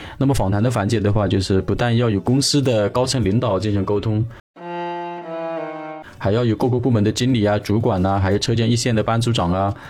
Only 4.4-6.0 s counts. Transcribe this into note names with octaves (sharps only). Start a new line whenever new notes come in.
F3
E3
D#3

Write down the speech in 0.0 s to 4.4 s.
那么访谈的环节的话，就是不但要与公司的高层领导进行沟通，